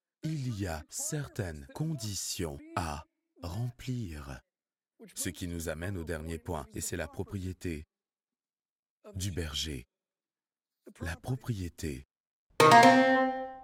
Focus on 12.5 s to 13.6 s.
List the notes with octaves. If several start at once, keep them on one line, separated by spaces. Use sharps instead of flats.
D#3
A#3
C4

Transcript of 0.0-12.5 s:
Il y a certaines conditions à remplir. Ce qui nous amène au dernier point, et c'est la propriété du berger. La propriété